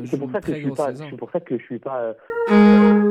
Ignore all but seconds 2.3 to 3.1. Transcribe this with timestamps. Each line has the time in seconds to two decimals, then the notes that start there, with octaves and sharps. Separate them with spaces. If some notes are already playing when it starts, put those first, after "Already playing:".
Already playing: A#4
2.48 G#3
2.73 C5
2.82 A#4
2.91 G#4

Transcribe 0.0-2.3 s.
C'est pour ça que je suis pas, saison. c'est pour ça que je suis pas, euh,